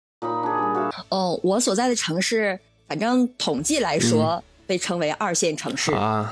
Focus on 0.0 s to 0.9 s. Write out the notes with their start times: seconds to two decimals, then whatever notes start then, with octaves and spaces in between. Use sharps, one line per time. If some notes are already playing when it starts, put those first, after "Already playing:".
0.22 A#2 D#4 D#5 B5
0.43 D4 G#4
0.58 G3 G#4
0.75 F#4 E5 F5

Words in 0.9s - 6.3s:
哦，我所在的城市，反正统计来说。被称为二线城市，啊。